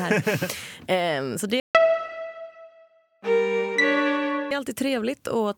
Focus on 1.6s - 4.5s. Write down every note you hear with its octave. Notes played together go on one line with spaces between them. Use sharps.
E5
G3 A#4
D4 C#5 B6